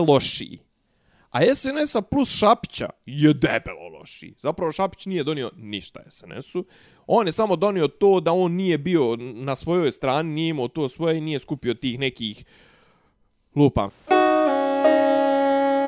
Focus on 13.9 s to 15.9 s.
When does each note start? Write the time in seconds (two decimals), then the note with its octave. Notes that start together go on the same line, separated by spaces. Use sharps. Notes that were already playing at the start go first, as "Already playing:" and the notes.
14.10 D#4 F#4
14.48 C#4
14.84 D#4